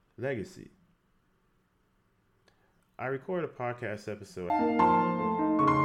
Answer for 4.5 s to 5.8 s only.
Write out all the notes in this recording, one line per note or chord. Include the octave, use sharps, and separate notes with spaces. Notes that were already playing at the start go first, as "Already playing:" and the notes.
Already playing: D#4 F5 A5
A#3
F3 A5 C6
F3
A3
D#4
C#3 C#6
C6